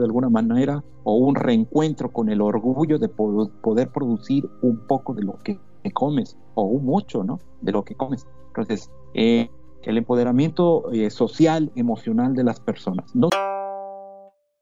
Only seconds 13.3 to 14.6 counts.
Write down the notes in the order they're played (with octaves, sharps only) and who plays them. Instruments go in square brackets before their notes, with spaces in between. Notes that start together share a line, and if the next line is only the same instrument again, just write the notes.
[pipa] G3